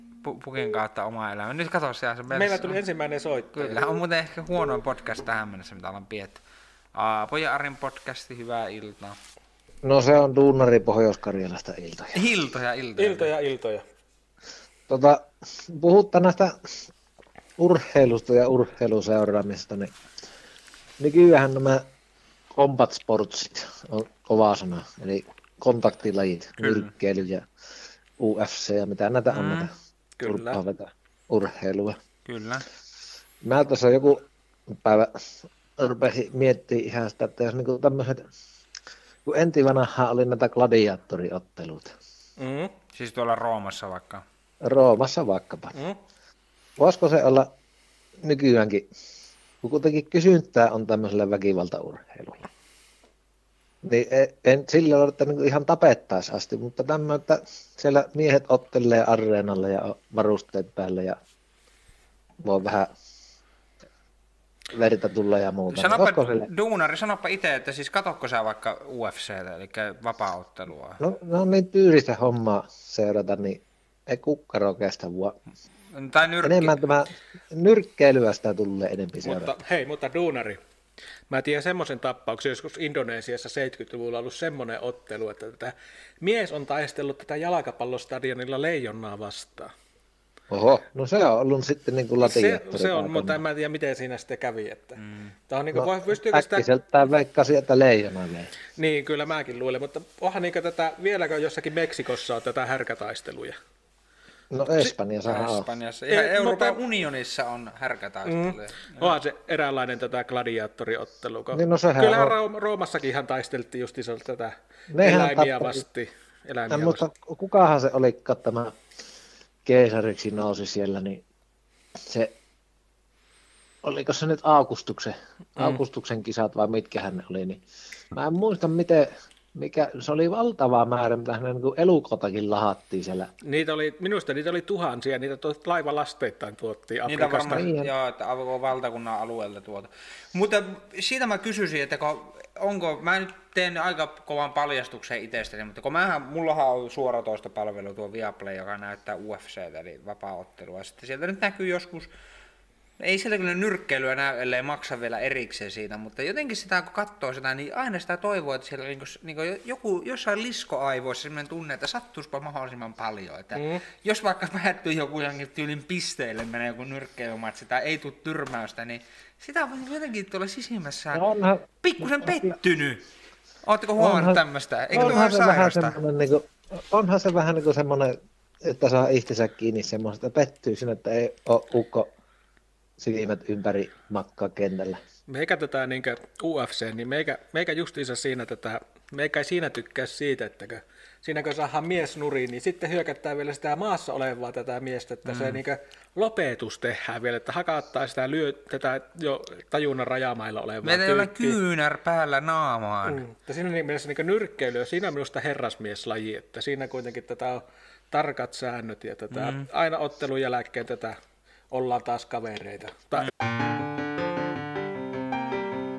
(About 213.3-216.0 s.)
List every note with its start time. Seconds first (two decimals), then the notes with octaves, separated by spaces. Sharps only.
213.40 A#2 G5
213.59 D3 G#5
213.79 D3
213.98 D3
214.18 F3
214.37 D3
214.56 D3
214.76 G3
214.95 C3
215.13 C3
215.32 A#3 G5
215.52 G3
215.72 C3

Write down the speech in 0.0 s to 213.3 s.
Pu- Pukin kautta omaa elämää. Nyt katso siellä se Meillä tuli ensimmäinen soitto. Kyllä, on muuten ehkä huonoin podcast tähän mennessä, mitä ollaan pietty. Aapo ja Arin podcasti, hyvää iltaa. No se on duunari Pohjois-Karjalasta iltoja. Iltoja, iltoja. Iltoja, iltoja. Tota, puhuttaa näistä urheilusta ja urheiluseuraamista, niin nykyään nämä combat sportsit on kova sana, eli kontaktilajit, Kyllä. nyrkkeily ja UFC ja mitä näitä on Mm, näitä kyllä. vetää urheilua. Kyllä. Mä tuossa joku päivä rupesin miettimään ihan sitä, että jos niinku tämmöiset, kun enti vanha oli näitä gladiaattoriotteluita, Mm. Siis tuolla Roomassa vaikka. Roomassa vaikkapa. Mm. Voisiko se olla nykyäänkin, kun kuitenkin kysyntää on tämmöisellä väkivaltaurheilulla. Niin e- en sillä ole, että niinku ihan tapettaisi asti, mutta tämmöinen, että siellä miehet ottelee areenalla ja varusteet päällä ja voi vähän verta tulla ja muuta. Niin Sanoppa, Olisiko sille- duunari, sanoppa itse, että siis katokko sä vaikka UFCtä, eli vapaa-ottelua? No, no niin tyylistä hommaa seurata, niin ei kukkaro kestä vuo. Tai nyrkki. Enemmän tämä nyrkkeilyä sitä tulee enempi seurata. Mutta hei, mutta duunari. Mä tiedän semmoisen tappauksen, joskus Indonesiassa 70-luvulla ollut semmoinen ottelu, että tätä mies on taistellut tätä jalkapallostadionilla leijonnaa vastaan. Oho, no se on ollut sitten niin kuin Se, latiattori. se on, mutta en mä tiedä, miten siinä sitten kävi. Että. Mm. Tämä on niin kuin, No, pystyykö sitä... äkkiseltään veikkasi, että leijona vei. Niin, kyllä mäkin luulen, mutta onhan niin tätä, vieläkö jossakin Meksikossa on tätä härkätaisteluja? No Espanjassahan on. Espanjassa. Ihan Ei, Euroopan mutta- unionissa on härkätaisteluja. Mm. Onhan se eräänlainen tätä gladiaattoriottelu. kun- Niin, no sehän Kyllähän on. Room- Roomassakin ihan taisteltiin justiinsa tätä Nehän eläimiä tappoi- vasti. Eläimiä En vasti. muista, kukahan se oli, tämä keisariksi nousi siellä, niin se, oliko se nyt Augustuksen, Augustuksen kisat vai mitkähän ne oli, niin mä en muista miten, mikä, se oli valtava määrä, mitä hän niin elukotakin lahattiin siellä. Niitä oli, minusta niitä oli tuhansia, niitä tuot laivalasteittain tuottiin Niitä Afrikasta. varmaan, Niin. joo, että valtakunnan alueelta tuota. Mutta siitä mä kysyisin, että kun, onko, mä nyt teen aika kovan paljastuksen itsestäni, mutta kun mähän, mullahan on suoratoistopalvelu tuo Viaplay, joka näyttää UFC, eli vapaa-ottelua. Sitten sieltä nyt näkyy joskus, ei siellä kyllä nyrkkeilyä näy, ellei maksa vielä erikseen siitä, mutta jotenkin sitä kun katsoo sitä, niin aina sitä toivoo, että siellä niinku, niinku joku, jossain liskoaivoissa sellainen tunne, että sattuispa mahdollisimman paljon. Että mm. Jos vaikka päättyy joku jonkin tyylin pisteille menee joku nyrkkeilymatsi tai ei tule tyrmäystä, niin sitä on jotenkin tuolla sisimmässä No onhan, pikkusen pettynyt. Oletteko huomannut Onhan- tämmöistä? Eikö ole onhan se vähän niin kuin, onhan se vähän niin kuin semmoinen, että saa itsensä kiinni semmoista, että pettyy sinne, että ei ole ukko silmät ympäri makkaa kentällä. Meikä tätä niin UFC, niin meikä, meikä justiinsa siinä tätä, meikä ei siinä tykkää siitä, että kun, siinä kun saadaan mies nuriin, niin sitten hyökättää vielä sitä maassa olevaa tätä miestä, että mm. se niin lopetus tehdään vielä, että hakattaa sitä lyö, tätä jo tajunnan rajamailla olevaa Meitä ei ole kyynär päällä naamaan. Mm. Että siinä niin mielessä niin nyrkkeily on siinä minusta herrasmieslaji, että siinä kuitenkin tätä on tarkat säännöt ja tätä, mm. aina ottelun jälkeen tätä ollaan taas kavereita. Tai mm.